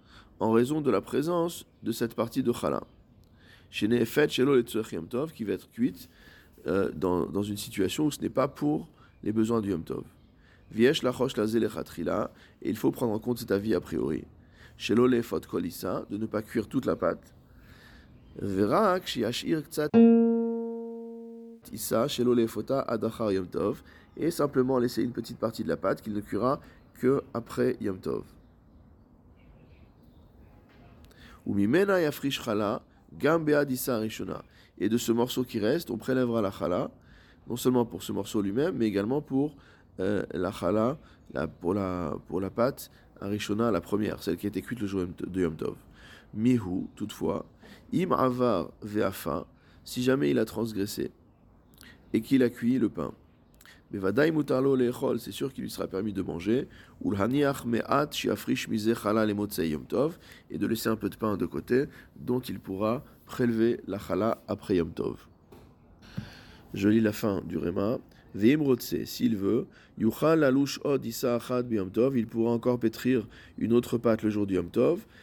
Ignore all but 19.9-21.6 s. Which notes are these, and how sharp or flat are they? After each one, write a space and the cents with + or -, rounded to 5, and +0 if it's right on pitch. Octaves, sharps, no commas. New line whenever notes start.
A#3 -20